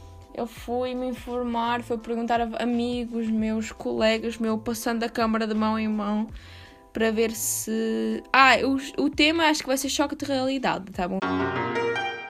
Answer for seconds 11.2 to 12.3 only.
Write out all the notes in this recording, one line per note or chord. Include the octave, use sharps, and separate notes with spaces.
F#2
C3
A#2
A#4
G5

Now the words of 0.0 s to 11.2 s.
eu fui me informar, fui perguntar a amigos, meus colegas, meu passando a câmara de mão em mão para ver se. Ah, o, o tema acho que vai ser choque de realidade, tá bom?